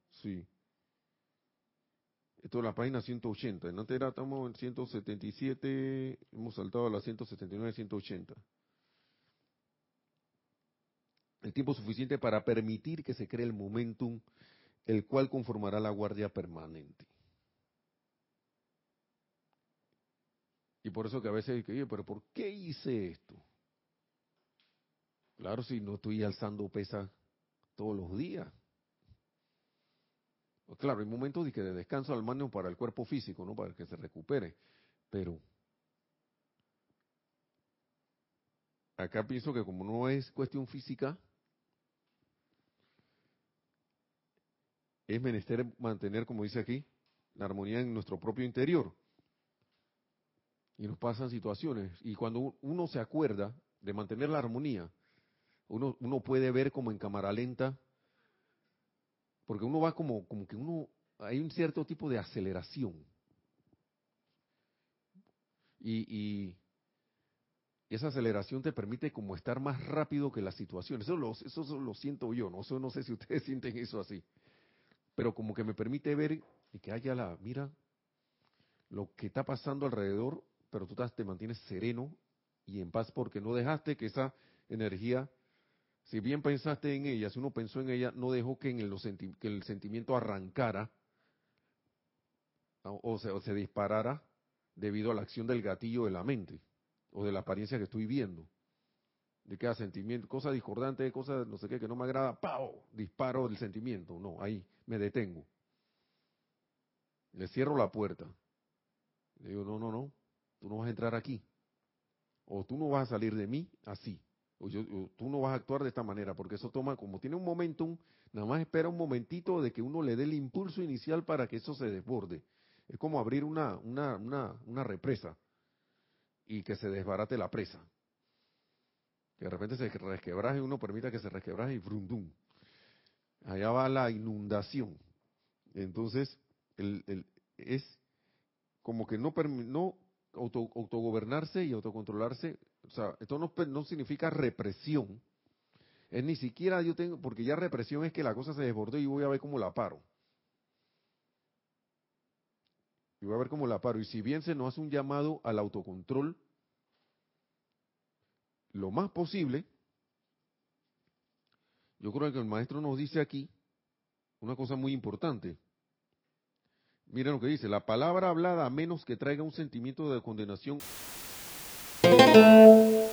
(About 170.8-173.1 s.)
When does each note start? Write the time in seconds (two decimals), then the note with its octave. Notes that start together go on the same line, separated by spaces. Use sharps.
172.04 F3
172.11 B3
172.19 C4
172.26 D#4
172.34 A3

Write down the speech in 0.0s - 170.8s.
Sí. Esto es la página 180. En antes era, estamos en 177, hemos saltado a la 179, 180 el tiempo suficiente para permitir que se cree el momentum, el cual conformará la guardia permanente. Y por eso que a veces digo, pero ¿por qué hice esto? Claro, si no estoy alzando pesa todos los días. Pues claro, hay momentos de, que de descanso al mano para el cuerpo físico, ¿no? Para que se recupere. Pero acá pienso que como no es cuestión física, es menester mantener, como dice aquí, la armonía en nuestro propio interior. Y nos pasan situaciones. Y cuando uno se acuerda de mantener la armonía, uno, uno puede ver como en cámara lenta, porque uno va como, como que uno, hay un cierto tipo de aceleración. Y, y, esa aceleración te permite como estar más rápido que las situaciones. Eso lo, eso lo siento yo, no, eso no sé si ustedes sienten eso así pero como que me permite ver y que haya la, mira, lo que está pasando alrededor, pero tú te mantienes sereno y en paz porque no dejaste que esa energía, si bien pensaste en ella, si uno pensó en ella, no dejó que, en el, que el sentimiento arrancara o se, o se disparara debido a la acción del gatillo de la mente o de la apariencia que estoy viendo. De cada sentimiento, cosa discordante, cosa no sé qué, que no me agrada, ¡pau! Disparo el sentimiento. No, ahí me detengo. Le cierro la puerta. Le digo, no, no, no, tú no vas a entrar aquí. O tú no vas a salir de mí así. O, yo, tú no vas a actuar de esta manera, porque eso toma, como tiene un momentum, nada más espera un momentito de que uno le dé el impulso inicial para que eso se desborde. Es como abrir una, una, una, una represa y que se desbarate la presa. Que de repente se resquebraje uno permita que se resquebraje y brundum. Allá va la inundación. Entonces, el, el, es como que no, no auto, autogobernarse y autocontrolarse. O sea, esto no, no significa represión. Es ni siquiera yo tengo, porque ya represión es que la cosa se desbordó y voy a ver cómo la paro. Y voy a ver cómo la paro. Y si bien se nos hace un llamado al autocontrol, lo más posible, yo creo que el maestro nos dice aquí una cosa muy importante. Miren lo que dice, la palabra hablada, a menos que traiga un sentimiento de condenación